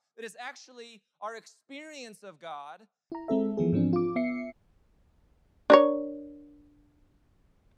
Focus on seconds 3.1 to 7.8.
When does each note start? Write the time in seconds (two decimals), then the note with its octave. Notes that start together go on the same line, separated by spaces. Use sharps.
3.12 E4 A#5
3.28 G#3 C4 A4 E5
3.57 E3 F3 B3 G#4
3.72 G#2 F3 C4 D4
3.93 F4 D6
4.16 B3 E5 C7 C#7
5.70 D4 A#4 C#5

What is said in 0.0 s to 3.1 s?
That is actually our experience of God